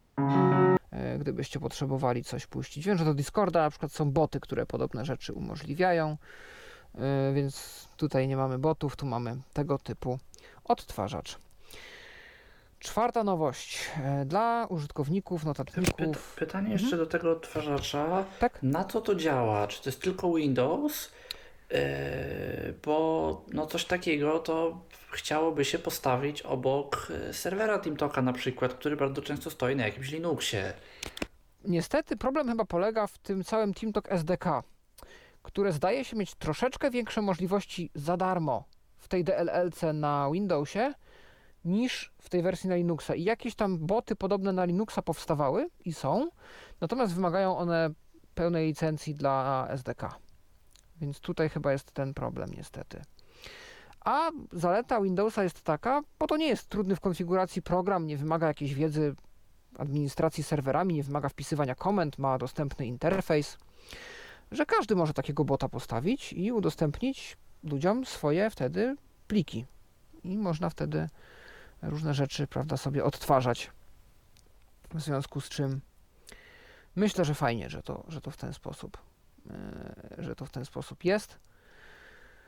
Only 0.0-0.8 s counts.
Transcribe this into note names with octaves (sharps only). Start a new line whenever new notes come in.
C#3
F#3
F#3